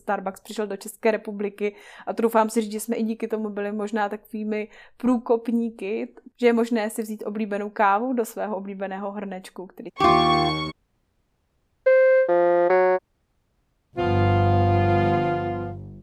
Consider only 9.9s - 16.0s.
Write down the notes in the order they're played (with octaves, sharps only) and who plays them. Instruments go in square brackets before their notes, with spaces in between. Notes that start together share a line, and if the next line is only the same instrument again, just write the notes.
[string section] D#2 C#6 [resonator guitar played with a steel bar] F4 G4
[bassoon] C5
F3
F#3
[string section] G1 [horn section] F3 B3 F4